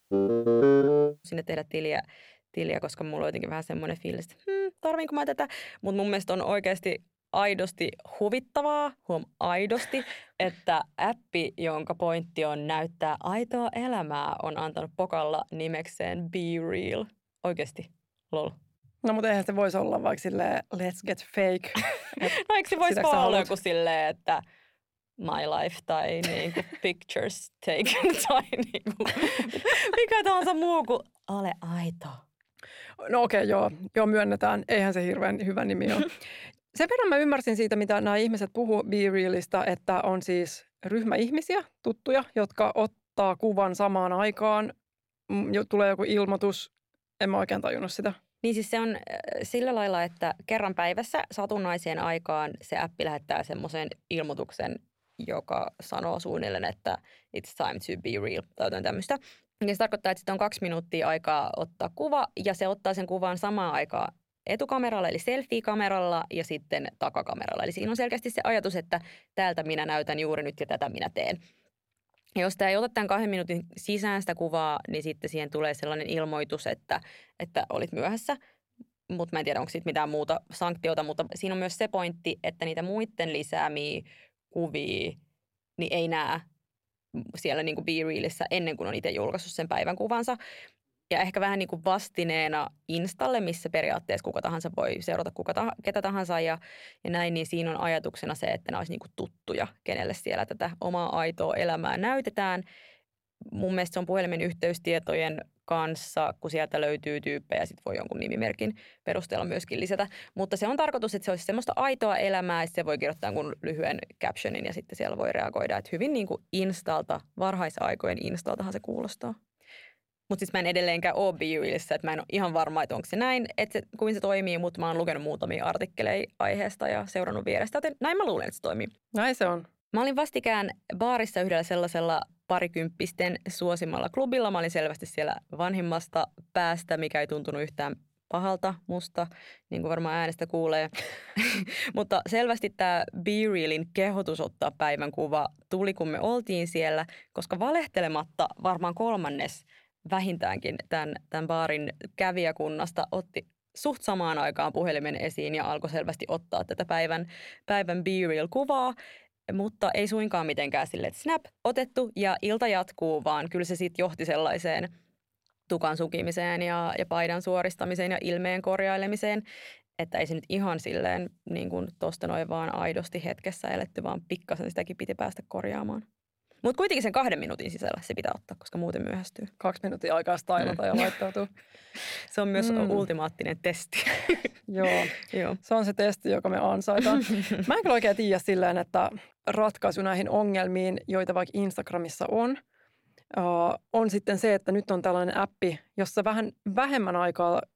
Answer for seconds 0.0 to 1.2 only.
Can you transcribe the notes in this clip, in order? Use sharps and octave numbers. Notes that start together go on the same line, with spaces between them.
G2
A#2
A#2
C#3
C#3
D3